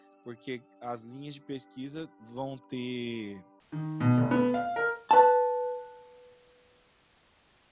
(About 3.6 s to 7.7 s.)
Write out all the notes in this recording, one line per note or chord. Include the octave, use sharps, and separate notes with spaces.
D#3
B2
F1
B3
F5
A#4
B4 A5